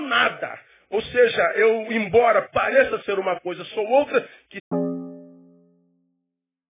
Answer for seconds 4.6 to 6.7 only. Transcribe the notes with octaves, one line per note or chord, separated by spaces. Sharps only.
F3 C4 G#4 D5